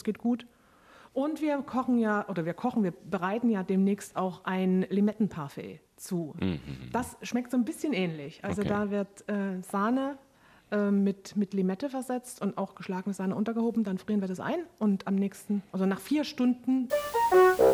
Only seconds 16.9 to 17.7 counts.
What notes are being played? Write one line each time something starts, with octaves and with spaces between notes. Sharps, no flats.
D5
A#5
F#4
C2